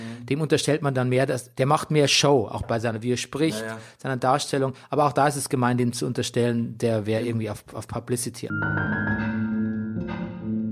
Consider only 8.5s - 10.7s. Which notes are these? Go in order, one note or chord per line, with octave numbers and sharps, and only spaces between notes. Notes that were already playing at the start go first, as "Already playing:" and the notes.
Already playing: G#2 D#3 F6
D#3 F#6
G6
G#2
G#6
A2 G#6
A2
A2
A2
F3
F3
A2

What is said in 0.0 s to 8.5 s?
Dem unterstellt man dann mehr, dass, der macht mehr Show, auch bei seiner, wie er spricht, Ja, ja. seiner Darstellung. Aber auch da ist es gemein, dem zu unterstellen, der wäre irgendwie auf, auf Publicity